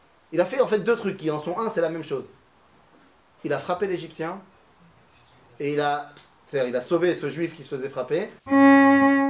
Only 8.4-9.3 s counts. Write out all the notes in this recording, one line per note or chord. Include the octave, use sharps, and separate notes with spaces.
C#4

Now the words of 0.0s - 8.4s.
Il a fait en fait deux trucs qui en sont un, c'est la même chose. Il a frappé l'Égyptien et il a, il a sauvé ce juif qui se faisait frapper